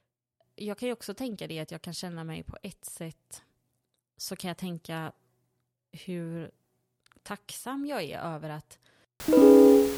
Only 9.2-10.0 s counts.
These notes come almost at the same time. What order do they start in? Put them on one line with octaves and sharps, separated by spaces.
D#4 B4 C#4 G#4